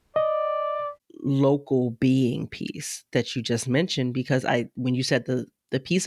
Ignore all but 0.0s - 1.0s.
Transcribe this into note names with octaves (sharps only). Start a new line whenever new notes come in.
D5 D#5